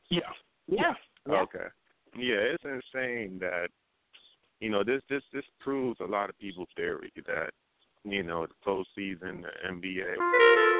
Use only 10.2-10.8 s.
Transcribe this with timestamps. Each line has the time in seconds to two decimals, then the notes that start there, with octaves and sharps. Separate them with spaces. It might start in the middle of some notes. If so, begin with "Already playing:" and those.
Already playing: F4
10.33 B4
10.39 A#4
10.56 A4